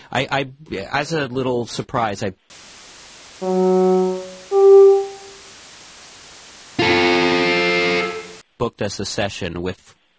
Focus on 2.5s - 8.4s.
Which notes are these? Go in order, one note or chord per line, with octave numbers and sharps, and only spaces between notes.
F#3
G4
F4 A4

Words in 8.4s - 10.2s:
booked us a session with,